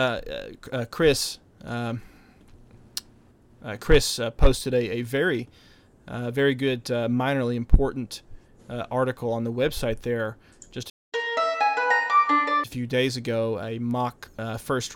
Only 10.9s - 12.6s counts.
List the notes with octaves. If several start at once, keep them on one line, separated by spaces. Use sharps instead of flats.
A#4
E5
G#5
B4
A#5
D6
D4
D5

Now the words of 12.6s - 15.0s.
a few days ago, a mock uh, first